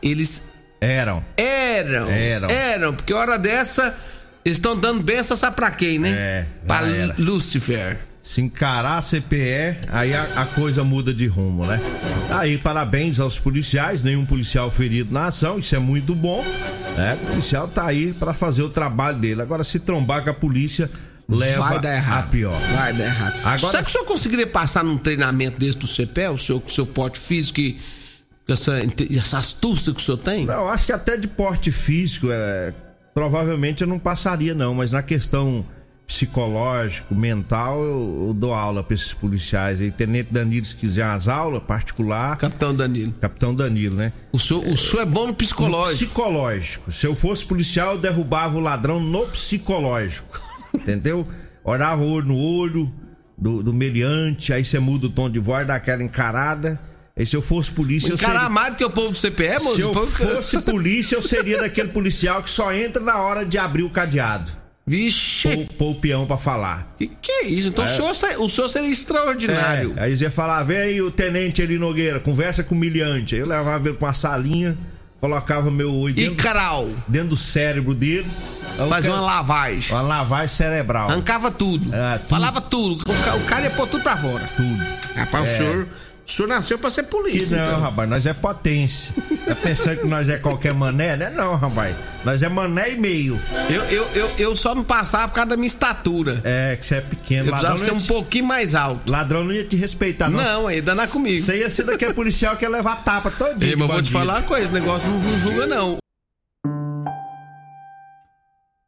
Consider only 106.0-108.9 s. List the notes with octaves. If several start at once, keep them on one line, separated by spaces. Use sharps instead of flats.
D3
G5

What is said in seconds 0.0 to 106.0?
Eles Eram. eram. Eram. Eram, porque hora dessa eles estão dando benção, sabe pra quem, né? É, pra era. Lucifer. Se encarar a CPE, aí a, a coisa muda de rumo, né? Aí, parabéns aos policiais, nenhum policial ferido na ação, isso é muito bom. Né? O policial tá aí pra fazer o trabalho dele. Agora, se trombar com a polícia, leva Vai dar errado. a pior. Vai dar errado. Agora- Será que o senhor conseguiria passar num treinamento desse do CPE, o seu, com o seu porte físico e com essa, essa astúcia que o senhor tem? Não, acho que até de porte físico, é, provavelmente eu não passaria, não, mas na questão psicológico, mental, eu, eu dou aula pra esses policiais aí. Tenente Danilo, se quiser as aulas, particular. Capitão Danilo. Capitão Danilo, né? O senhor, o senhor é bom no No psicológico. psicológico. Se eu fosse policial, eu derrubava o ladrão no psicológico. Entendeu? Olhava o olho no olho do, do meliante, aí você muda o tom de voz, dá aquela encarada. Aí se eu fosse polícia, eu Encarar seria... mais do que o povo do CPE, moço? Se eu fosse polícia, eu seria daquele policial que só entra na hora de abrir o cadeado. Vixe, Pôr, o peão pra falar. que que é isso? Então o, senhor, o senhor seria extraordinário. É, aí você ia falar, vem aí o tenente ali Nogueira, conversa com o miliante. Aí eu levava ele pra uma salinha, colocava meu olho dentro, dentro do cérebro dele. Fazia uma lavagem. Uma lavagem cerebral. Arrancava tudo. É, tudo. Falava tudo. O ca- o cara ia pôr tudo pra fora. Tudo. Rapaz, o, senhor, o senhor nasceu pra ser Que polícia. não, então. rapaz, nós é potência. Tá pensando que nós é qualquer mané? Né? Não, rapaz. Nós é mané e meio. Eu, eu, eu, eu só não passava por causa da minha estatura. É, que você é pequeno. Eu Ladrão ser ia um te, pouquinho mais alto. ladrão não ia te respeitar, não. Não, aí danar comigo. Você ia ser daquele policial que ia levar tapa todo dia. Ei, mas vou te falar uma coisa, esse negócio não, não julga não.